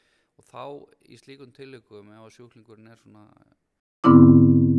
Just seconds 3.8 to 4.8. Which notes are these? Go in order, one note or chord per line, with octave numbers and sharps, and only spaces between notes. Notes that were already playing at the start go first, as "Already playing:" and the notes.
G#2 D3 B3 C4 E4 D6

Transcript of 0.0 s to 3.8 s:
og þá í slíkum tilökum ef að sjúklingurinn er svona